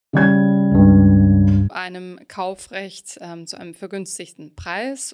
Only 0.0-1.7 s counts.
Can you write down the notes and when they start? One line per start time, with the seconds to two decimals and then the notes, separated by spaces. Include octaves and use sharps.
0.13 C#3 G3 G#6
0.72 C#2 G2